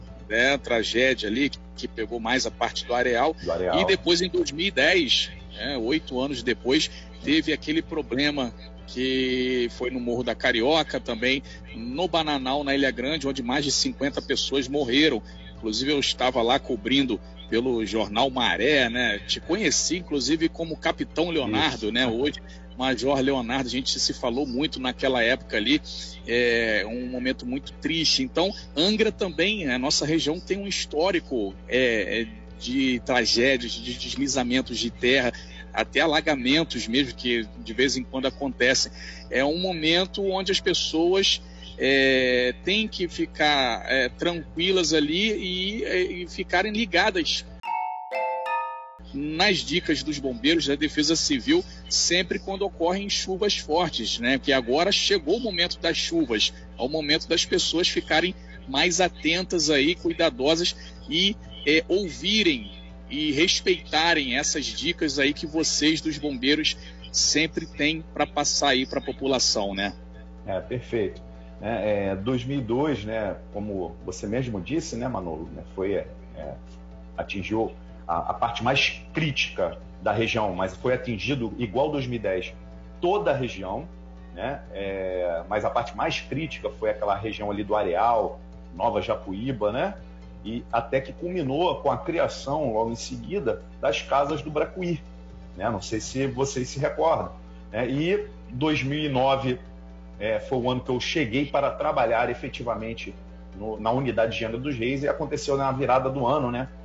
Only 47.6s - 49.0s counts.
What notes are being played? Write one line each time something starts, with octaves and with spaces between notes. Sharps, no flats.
F#5 A5 A#5
C5 E5 F5 G5 A5
A#5 D#6 A6 D#7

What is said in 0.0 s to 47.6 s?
né, tragédia ali que, pegou mais a parte do areal. do areal. E depois, em 2010, né, oito anos depois, teve aquele problema que foi no Morro da Carioca também, no Bananal, na Ilha Grande, onde mais de 50 pessoas morreram. Inclusive eu estava lá cobrindo pelo jornal Maré, né? Te conheci, inclusive, como Capitão Leonardo, Isso. né? Hoje, Major Leonardo, a gente se falou muito naquela época ali, é um momento muito triste. Então, Angra também, a nossa região tem um histórico é, é de tragédias, de deslizamentos de terra até alagamentos mesmo, que de vez em quando acontecem. É um momento onde as pessoas é, têm que ficar é, tranquilas ali e, e ficarem ligadas